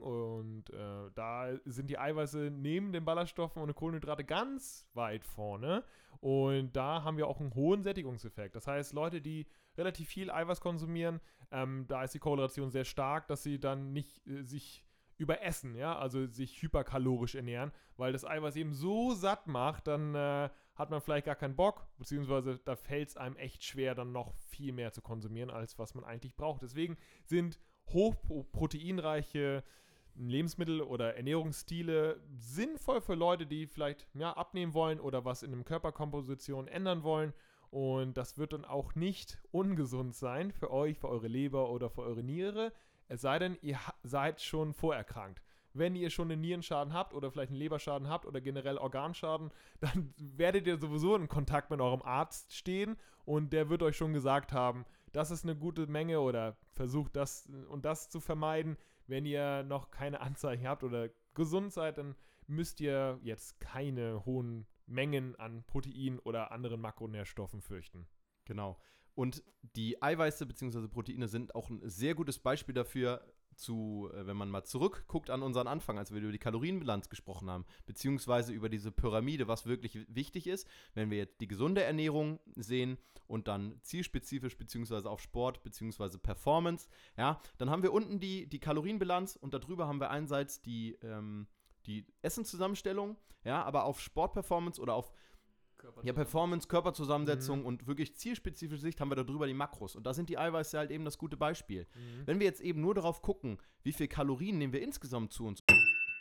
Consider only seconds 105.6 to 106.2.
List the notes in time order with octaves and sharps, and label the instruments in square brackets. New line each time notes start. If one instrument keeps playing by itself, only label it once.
[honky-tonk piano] E7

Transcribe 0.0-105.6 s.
Und äh, da sind die Eiweiße neben den Ballaststoffen und den Kohlenhydrate ganz weit vorne. Und da haben wir auch einen hohen Sättigungseffekt. Das heißt, Leute, die relativ viel Eiweiß konsumieren, ähm, da ist die Korrelation sehr stark, dass sie dann nicht äh, sich überessen, ja, also sich hyperkalorisch ernähren, weil das Eiweiß eben so satt macht, dann äh, hat man vielleicht gar keinen Bock, beziehungsweise da fällt es einem echt schwer, dann noch viel mehr zu konsumieren, als was man eigentlich braucht. Deswegen sind hochproteinreiche Lebensmittel oder Ernährungsstile sinnvoll für Leute, die vielleicht ja, abnehmen wollen oder was in der Körperkomposition ändern wollen. Und das wird dann auch nicht ungesund sein für euch, für eure Leber oder für eure Niere. Es sei denn, ihr seid schon vorerkrankt. Wenn ihr schon einen Nierenschaden habt oder vielleicht einen Leberschaden habt oder generell Organschaden, dann werdet ihr sowieso in Kontakt mit eurem Arzt stehen und der wird euch schon gesagt haben, das ist eine gute Menge oder versucht das und das zu vermeiden. Wenn ihr noch keine Anzeichen habt oder gesund seid, dann müsst ihr jetzt keine hohen Mengen an Protein oder anderen Makronährstoffen fürchten. Genau. Und die Eiweiße bzw. Proteine sind auch ein sehr gutes Beispiel dafür, zu, äh, wenn man mal zurückguckt an unseren Anfang, als wir über die Kalorienbilanz gesprochen haben, beziehungsweise über diese Pyramide, was wirklich wichtig ist, wenn wir jetzt die gesunde Ernährung sehen und dann zielspezifisch beziehungsweise auf Sport beziehungsweise Performance, ja, dann haben wir unten die, die Kalorienbilanz und darüber haben wir einerseits die, ähm, die Essenszusammenstellung, ja, aber auf Sportperformance oder auf ja, Performance, Körperzusammensetzung und wirklich zielspezifische Sicht haben wir darüber die Makros. Und da sind die Eiweiße halt eben das gute Beispiel. Wenn wir jetzt eben nur darauf gucken, wie viel Kalorien nehmen wir insgesamt zu uns